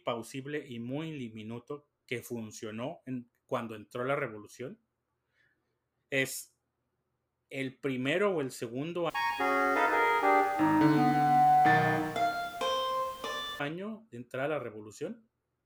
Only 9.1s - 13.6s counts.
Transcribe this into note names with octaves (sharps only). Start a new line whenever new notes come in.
G#5 A#5 C#6
C#4 F#4 G#4
D#4 A4 B4 D#5 F5
G#4 A#4
D4 G4 G#4
G#1 D#4
D3
B3
F#5
B1 D#3 A6
F5
C5
D5